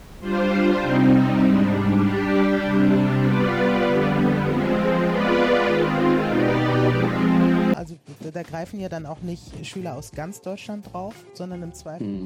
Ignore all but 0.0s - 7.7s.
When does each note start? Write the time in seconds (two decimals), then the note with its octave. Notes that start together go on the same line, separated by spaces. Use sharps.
0.20 G3 D4 F4 C5
0.81 C3 G3 C4 D#4
1.42 G#2 G3 D4
2.02 G3 D4 G4
2.63 C3 G3 D4
3.24 G3 B3 F4 B4 D5
3.85 F2 D3 G3 B3
4.45 F3 G#3 C4
5.06 G#3 B3 F4 B4 D5
5.66 D#3 G#3 C4 F4
6.27 B2 B3 D#4 G4 D5
6.87 F3 G#3 C4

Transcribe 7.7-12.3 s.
Also da greifen ja dann auch nicht Schüler aus ganz Deutschland drauf, sondern im Zweifel mhm.